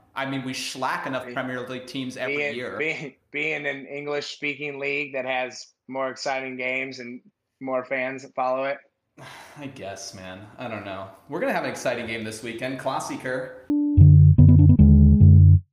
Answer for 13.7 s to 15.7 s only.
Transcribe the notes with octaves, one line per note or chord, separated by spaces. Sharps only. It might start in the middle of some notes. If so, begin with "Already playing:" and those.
Already playing: D4
F#2 D3
F#2 D3 B3
B3
D4
B3
D#2 D3 G#3
F#2 D3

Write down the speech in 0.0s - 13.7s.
i mean we schlack enough premier league teams every being, year being being an English speaking league that has more exciting games and more fans that follow it. i guess man i don't know we're gonna have an exciting game this weekend klassiker